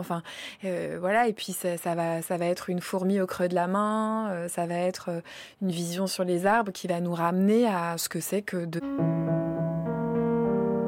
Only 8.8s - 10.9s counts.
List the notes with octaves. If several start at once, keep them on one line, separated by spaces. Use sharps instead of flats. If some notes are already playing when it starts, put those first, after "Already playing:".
Already playing: C#4
E3
E3
E3
A#3
A#3
G3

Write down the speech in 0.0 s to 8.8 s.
Enfin, euh, voilà. Et puis ça, ça, va, ça va être une fourmi au creux de la main. Euh, ça va être euh, une vision sur les arbres qui va nous ramener à ce que c'est que de